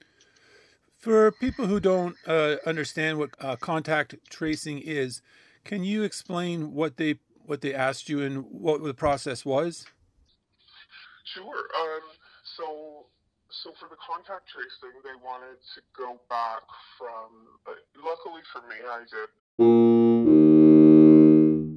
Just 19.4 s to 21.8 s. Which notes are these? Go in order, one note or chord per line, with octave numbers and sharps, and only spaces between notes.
A#2
D#2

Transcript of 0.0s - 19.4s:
For people who don't uh, understand what uh, contact tracing is, can you explain what they what they asked you and what the process was? Sure. Um, so so for the contact tracing, they wanted to go back from. Luckily for me, I did.